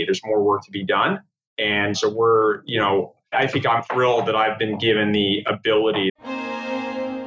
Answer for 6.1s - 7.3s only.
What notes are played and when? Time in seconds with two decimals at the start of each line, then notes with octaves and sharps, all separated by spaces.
6.22 A#3 C4 D#4 C5 G#5
6.69 C4